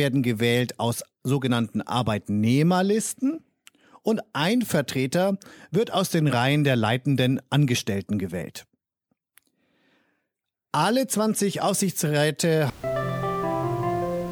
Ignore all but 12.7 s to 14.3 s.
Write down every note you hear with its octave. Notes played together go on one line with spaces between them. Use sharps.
C3 E5
D5
F3
D5
F3 G4
C3 E4
A#2 F4
F3 F4
F3 C5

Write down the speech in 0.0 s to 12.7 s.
werden gewählt aus sogenannten Arbeitnehmerlisten. Und ein Vertreter wird aus den Reihen der leitenden Angestellten gewählt. Alle 20 Aufsichtsräte